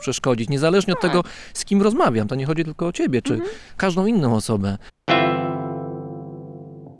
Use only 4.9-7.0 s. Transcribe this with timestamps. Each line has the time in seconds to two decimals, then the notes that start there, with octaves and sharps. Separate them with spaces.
5.08 G1 E3 C4 F4 E5